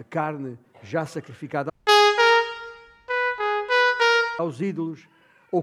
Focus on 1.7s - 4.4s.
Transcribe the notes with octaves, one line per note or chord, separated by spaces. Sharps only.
G#4
A#4
B4
G#4
B4
A#4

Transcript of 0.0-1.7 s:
carne já sacrificada